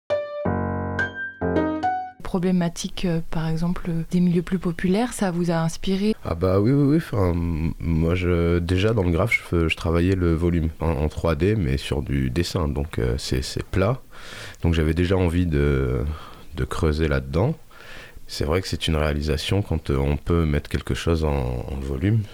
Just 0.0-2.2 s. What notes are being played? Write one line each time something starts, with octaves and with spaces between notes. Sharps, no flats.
D5
F#1
G6
F1
D#4
F#5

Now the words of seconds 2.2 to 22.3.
problématiques, euh, par exemple, des milieux plus populaires, ça vous a inspiré? Ah bah oui, oui, oui. Enfin, moi, je, déjà dans le graphe, je, travaillais le volume en, 3D, mais sur du dessin, donc c'est plat. Donc j'avais déjà envie de, de creuser là-dedans. C'est vrai que c'est une réalisation quand euh, on peut mettre quelque chose en, volume,